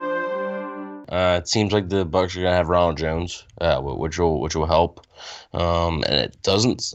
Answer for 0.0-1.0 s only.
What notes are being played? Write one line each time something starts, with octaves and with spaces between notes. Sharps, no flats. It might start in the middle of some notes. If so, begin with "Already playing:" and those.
Already playing: F3 D4 C5
G3 D4